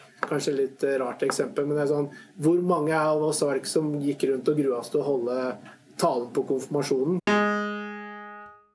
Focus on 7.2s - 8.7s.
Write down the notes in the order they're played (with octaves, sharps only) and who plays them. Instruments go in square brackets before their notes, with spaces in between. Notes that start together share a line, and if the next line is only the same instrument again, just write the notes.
[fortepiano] G#3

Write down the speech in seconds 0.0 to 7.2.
Kanskje litt rart eksempel, men det er sånn Hvor mange av oss var det ikke som gikk rundt og grua oss til å holde talen på konfirmasjonen.